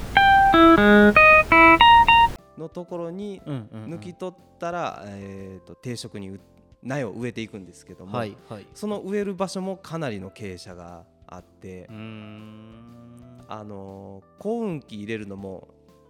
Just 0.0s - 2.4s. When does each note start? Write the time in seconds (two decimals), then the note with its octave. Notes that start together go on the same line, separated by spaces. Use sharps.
0.17 G5
0.54 E4
0.78 G#3
1.16 D#5
1.52 E4
1.81 A#5
2.08 A#5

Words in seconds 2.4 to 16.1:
のところにうんうんうん。抜き取ったら、えー、と定食にう苗を植えていくんですけども、はいはい。その植える場所もかなりの傾斜があって、あのー耕運機入れるのも